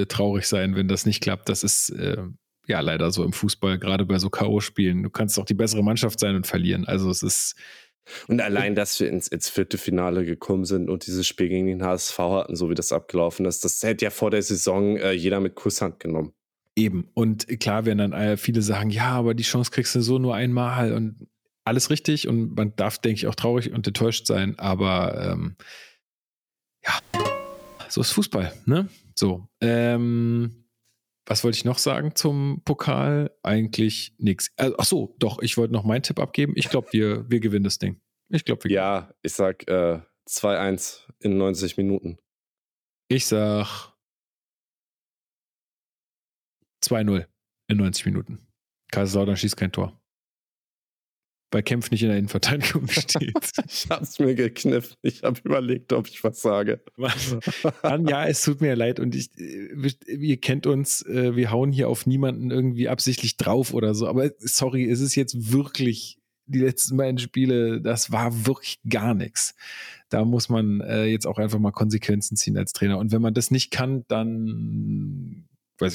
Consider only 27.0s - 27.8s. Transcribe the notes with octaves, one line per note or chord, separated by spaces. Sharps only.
F4
G#4
C#5